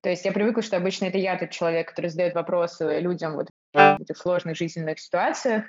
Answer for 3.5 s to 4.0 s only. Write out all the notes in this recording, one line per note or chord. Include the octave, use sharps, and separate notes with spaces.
D3 G3